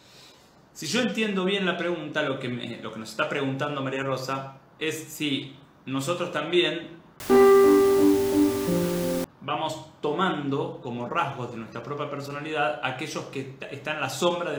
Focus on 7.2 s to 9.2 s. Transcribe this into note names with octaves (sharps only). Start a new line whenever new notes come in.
B3 G4
D4
D4
D4
F3
C4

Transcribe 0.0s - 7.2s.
Si yo entiendo bien la pregunta, lo que, lo que nos está preguntando María Rosa es si nosotros también